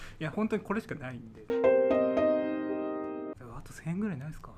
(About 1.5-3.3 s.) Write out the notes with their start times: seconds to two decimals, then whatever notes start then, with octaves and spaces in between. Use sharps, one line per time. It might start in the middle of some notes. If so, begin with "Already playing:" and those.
Already playing: C4 A#4
1.64 G4 C5
1.90 C4 D#5
2.16 D#4 D#5
2.42 D#4
2.69 G4